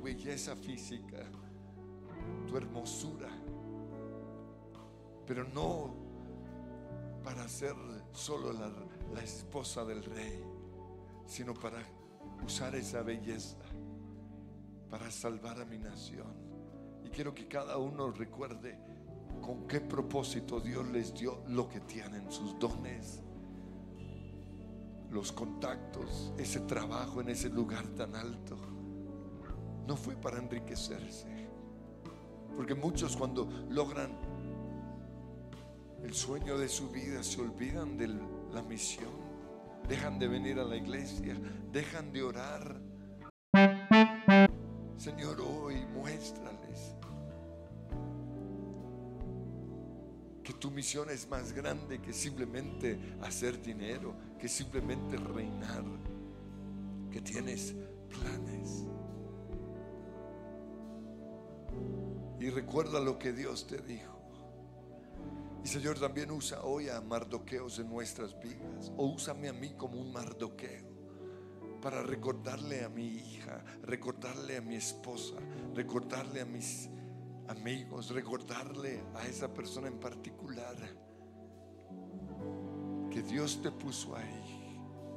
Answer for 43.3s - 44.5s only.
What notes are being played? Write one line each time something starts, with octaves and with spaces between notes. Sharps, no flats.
G3
A3
G3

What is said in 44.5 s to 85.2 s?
Señor, hoy muéstrales que tu misión es más grande que simplemente hacer dinero, que simplemente reinar, que tienes planes. Y recuerda lo que Dios te dijo. Y Señor, también usa hoy a mardoqueos en nuestras vidas. O úsame a mí como un mardoqueo. Para recordarle a mi hija, recordarle a mi esposa, recordarle a mis amigos, recordarle a esa persona en particular que Dios te puso ahí